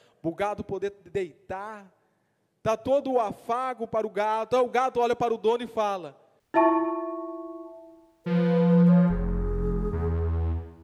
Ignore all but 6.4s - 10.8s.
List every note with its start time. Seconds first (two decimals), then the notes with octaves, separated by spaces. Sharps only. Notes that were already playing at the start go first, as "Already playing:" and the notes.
6.54 E4 F4 E5 A5 C#6
8.26 F3 B4
8.88 C#5
9.09 F1 G#4
9.93 E2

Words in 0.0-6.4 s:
para o gado poder deitar. Dá todo o afago para o gado. O gado olha para o dono e fala: